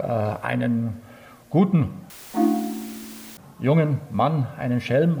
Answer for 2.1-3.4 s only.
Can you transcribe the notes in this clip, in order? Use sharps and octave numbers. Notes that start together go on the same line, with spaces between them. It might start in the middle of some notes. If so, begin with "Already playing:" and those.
A3 C#4 D4 E4 F#4 F5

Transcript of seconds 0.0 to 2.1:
einen guten